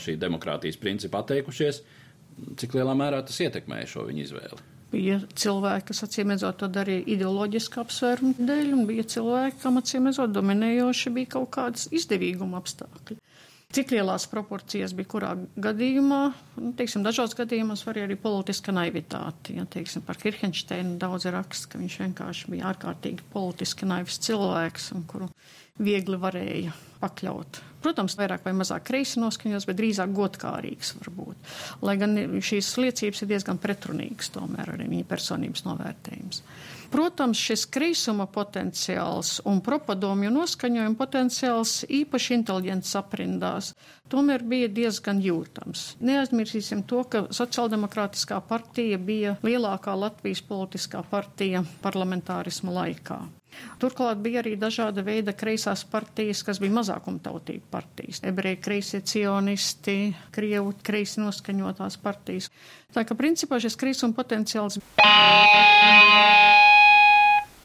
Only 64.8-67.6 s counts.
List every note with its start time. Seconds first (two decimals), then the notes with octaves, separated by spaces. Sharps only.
65.00 G#5 C6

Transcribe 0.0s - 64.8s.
šī demokrātijas principa atteikušies, cik lielā mērā tas ietekmēja šo viņu izvēli. Bija cilvēki, kas acīm redzot to darīja ideoloģiski apsvērumu dēļ, un bija cilvēki, kam acīm redzot dominējoši bija kaut kādas izdevīguma apstākļi. Cik lielās proporcijās bija kurā gadījumā, nu, teiksim, dažos gadījumos var arī politiska naivitāte. Ja, teiksim, par Kirchensteinu daudz raksta, ka viņš vienkārši bija ārkārtīgi politiski naivs cilvēks, un kuru viegli varēja pakļaut. Protams, vairāk vai mazāk kreisi noskaņots, bet drīzāk godkārīgs varbūt. Lai gan šīs liecības ir diezgan pretrunīgas, tomēr arī viņa personības novērtējums. Protams, šis kreisuma potenciāls un propadomju noskaņojuma potenciāls īpaši inteliģents aprindās tomēr bija diezgan jūtams. Neaizmirsīsim to, ka Sociāldemokrātiskā partija bija lielākā Latvijas politiskā partija parlamentārisma laikā. Turklāt bija arī dažāda veida kreisās partijas, kas bija mazākumtautību partijas. Ebreji kreisie cionisti, krievu kreisi noskaņotās partijas. Tā ka principā šis kreisuma potenciāls